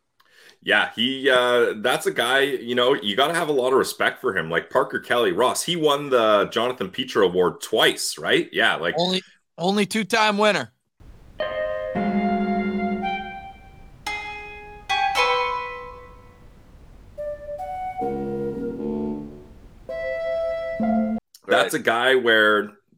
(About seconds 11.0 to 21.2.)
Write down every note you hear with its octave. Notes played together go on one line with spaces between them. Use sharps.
C5 D#5
G2 F#3 G#3 F5
G5
G#4
G4 G#5 C#6
B4 C6 C#6 E6
D5
F#5
C#2 A#4
D#1
D2
C5 E5
A3 C5 F5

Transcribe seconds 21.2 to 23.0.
that's Right. a guy where